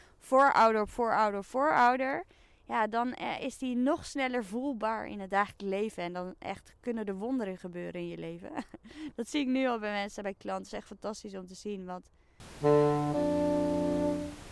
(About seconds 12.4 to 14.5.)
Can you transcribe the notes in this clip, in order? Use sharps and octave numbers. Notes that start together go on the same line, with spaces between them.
D3
F2 D4